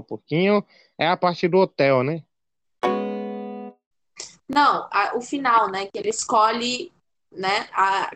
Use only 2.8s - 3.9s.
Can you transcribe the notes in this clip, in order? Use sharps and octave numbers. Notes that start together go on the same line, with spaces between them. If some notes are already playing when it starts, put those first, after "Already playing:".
G#3 B3 C#4 F#4 B4 C#5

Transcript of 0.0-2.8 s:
pouquinho. É a parte do hotel, né?